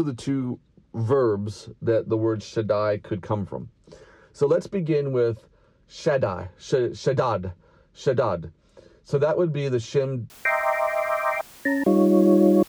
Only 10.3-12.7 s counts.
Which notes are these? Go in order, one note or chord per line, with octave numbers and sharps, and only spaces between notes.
D#5 E5 G5 A#5 C6 D6
C#4 A5 A#5
G3 D#4 F4 C#5